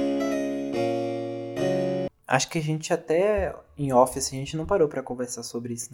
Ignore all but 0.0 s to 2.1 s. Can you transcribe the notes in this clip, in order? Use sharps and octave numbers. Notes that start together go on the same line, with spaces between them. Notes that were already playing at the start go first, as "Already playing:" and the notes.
Already playing: C#2 C#3 G#3
E5
D#5
A#2 A#3 C#4
C#2 C#3 F#3 D#5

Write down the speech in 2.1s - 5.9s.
Acho que a gente até em office a gente não parou para conversar sobre isso,